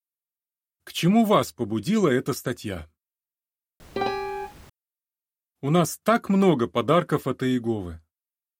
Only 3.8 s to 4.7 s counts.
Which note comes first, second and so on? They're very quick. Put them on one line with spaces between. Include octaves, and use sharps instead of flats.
G4 G5 G#5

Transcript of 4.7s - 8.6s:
У нас так много подарков от Иеговы.